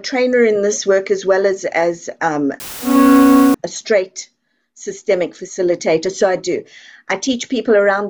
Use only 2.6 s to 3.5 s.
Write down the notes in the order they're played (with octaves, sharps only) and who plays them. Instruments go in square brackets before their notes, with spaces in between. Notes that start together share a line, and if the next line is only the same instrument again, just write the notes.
[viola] B3 C#4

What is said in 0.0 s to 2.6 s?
trainer in this work as well as as um,